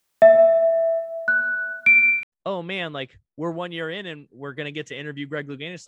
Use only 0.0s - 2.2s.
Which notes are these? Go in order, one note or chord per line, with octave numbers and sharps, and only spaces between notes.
E5
F#6
D7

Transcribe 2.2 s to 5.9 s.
oh man, like we're one year in, and we're gonna get to interview Greg Louganis.